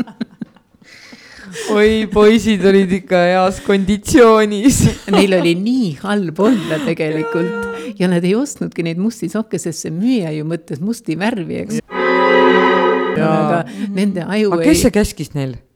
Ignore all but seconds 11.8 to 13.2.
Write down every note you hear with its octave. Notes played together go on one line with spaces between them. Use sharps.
F#3 C4 G#4 A4 B5